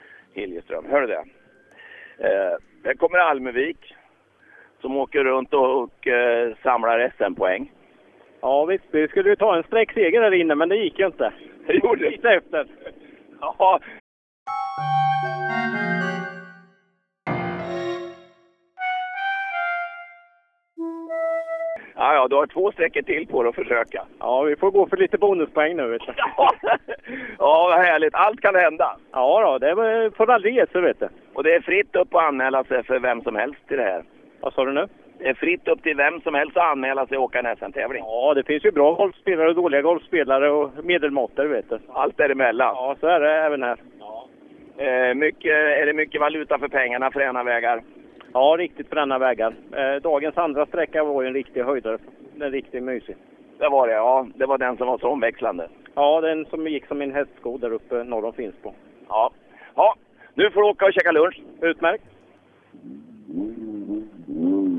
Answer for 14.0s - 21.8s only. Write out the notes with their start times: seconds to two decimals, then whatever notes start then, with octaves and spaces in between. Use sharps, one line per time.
14.47 G5 G#5 C#6 E6
14.78 D3 G5
15.23 F#4 E5 G5 G6
15.49 A3 A#3 F#4 F5 A#5
15.73 F3 F#4 G#4 D#5 F5
16.00 G4 C#5 F#6
17.27 F1 A#1 G5 C7
17.59 F4 C#5 E5 A#6
18.80 F#5
19.15 G5
19.52 F5
20.77 E4
21.08 E5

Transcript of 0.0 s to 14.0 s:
Hiljeström, hör du det? Eh, här kommer Almevik som åker runt och, och eh, samlar SM-poäng. Ja visst, vi skulle ju ta en sträckseger där inne men det gick ju inte. Det gjorde Lite efter. Ja,